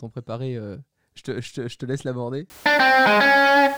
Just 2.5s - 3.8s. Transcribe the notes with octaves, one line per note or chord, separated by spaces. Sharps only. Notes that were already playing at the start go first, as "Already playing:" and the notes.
D4
C4
G#3
C#4